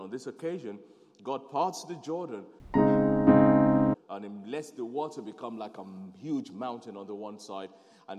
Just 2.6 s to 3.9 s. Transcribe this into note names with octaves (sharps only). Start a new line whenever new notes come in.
C#3 G#3 C4 D#4 A#5
C#3 G#3 C4 D#4